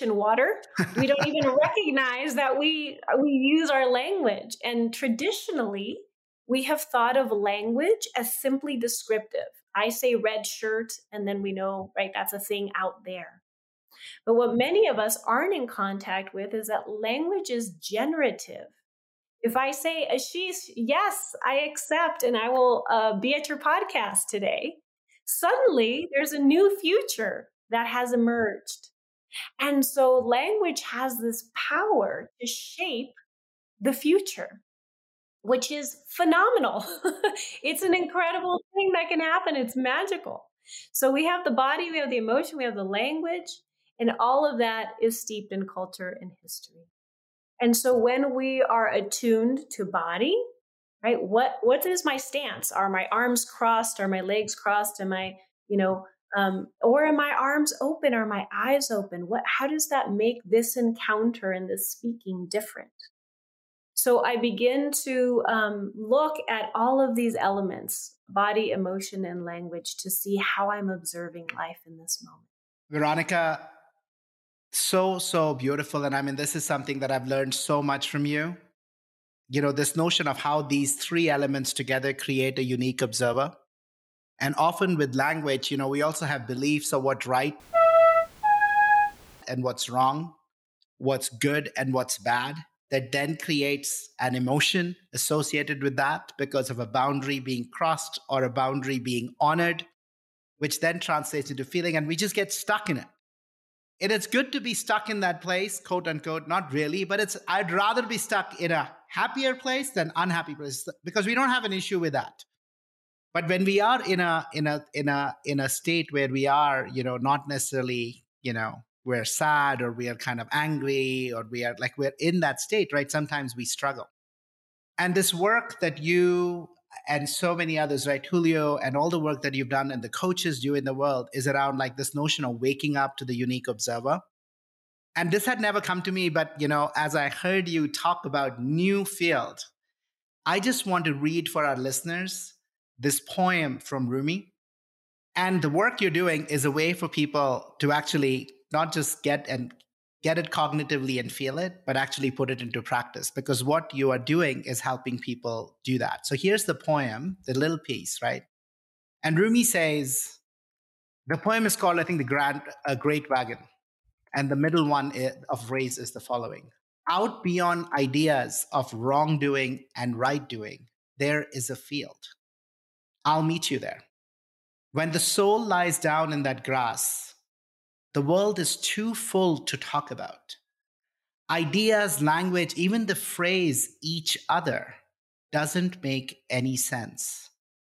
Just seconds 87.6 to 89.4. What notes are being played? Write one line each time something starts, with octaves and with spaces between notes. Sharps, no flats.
E5
G#5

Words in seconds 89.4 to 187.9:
and what's wrong, what's good and what's bad that then creates an emotion associated with that because of a boundary being crossed or a boundary being honored, which then translates into feeling, and we just get stuck in it. And it's good to be stuck in that place, quote unquote, not really, but it's I'd rather be stuck in a happier place than unhappy place because we don't have an issue with that. But when we are in a in a in a in a state where we are, you know, not necessarily, you know, we're sad or we are kind of angry or we are like we're in that state, right? Sometimes we struggle. And this work that you and so many others, right? Julio and all the work that you've done and the coaches do in the world is around like this notion of waking up to the unique observer. And this had never come to me, but you know, as I heard you talk about Newfield, I just want to read for our listeners this poem from Rumi. And the work you're doing is a way for people to actually not just get and get it cognitively and feel it, but actually put it into practice because what you are doing is helping people do that. So here's the poem, the little piece, right? And Rumi says, the poem is called, I think, the Grand, a Great Wagon. And the middle one of phrase is the following Out beyond ideas of wrongdoing and right doing, there is a field. I'll meet you there. When the soul lies down in that grass, the world is too full to talk about. Ideas, language, even the phrase each other doesn't make any sense.